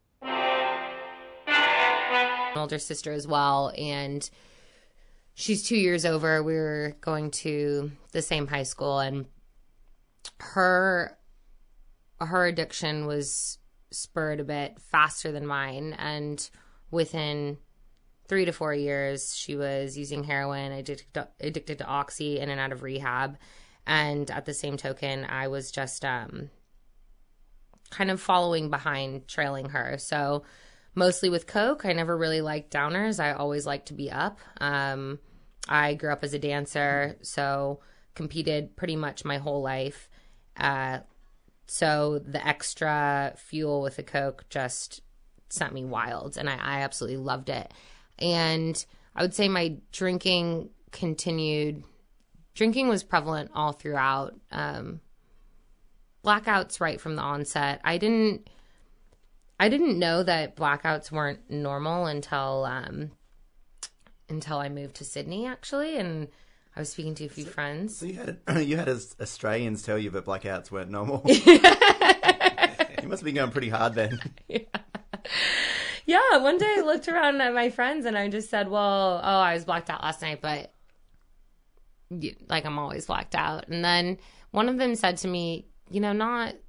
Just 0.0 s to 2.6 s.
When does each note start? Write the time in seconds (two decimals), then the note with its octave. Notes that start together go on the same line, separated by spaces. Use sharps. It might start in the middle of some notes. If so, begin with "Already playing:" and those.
0.23 D2 C3 F3 C4
1.48 D2 C3 E3 D4
1.79 B3
2.10 B3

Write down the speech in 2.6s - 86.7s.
older sister as well, and she's two years over. We were going to the same high school, and her her addiction was spurred a bit faster than mine and within three to four years she was using heroin addicted addicted to oxy in and out of rehab and at the same token i was just um, kind of following behind trailing her so mostly with coke i never really liked downers i always liked to be up um, i grew up as a dancer so competed pretty much my whole life uh, so the extra fuel with the Coke just sent me wild, and I, I absolutely loved it. And I would say my drinking continued. Drinking was prevalent all throughout. Um, blackouts right from the onset. I didn't. I didn't know that blackouts weren't normal until um, until I moved to Sydney, actually, and I was speaking to a few friends. So you had you had Australians tell you that blackouts weren't normal. you must have been going pretty hard then. Yeah. yeah, one day I looked around at my friends and I just said, "Well, oh, I was blacked out last night, but like I'm always blacked out." And then one of them said to me, "You know, not